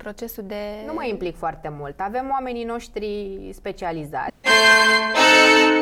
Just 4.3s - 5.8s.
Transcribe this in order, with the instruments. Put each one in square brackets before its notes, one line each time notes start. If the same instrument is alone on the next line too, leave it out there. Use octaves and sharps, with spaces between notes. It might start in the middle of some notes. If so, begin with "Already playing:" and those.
[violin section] A3 C6 G6 C7
C4 D#4 A4 E6 F#6 C#7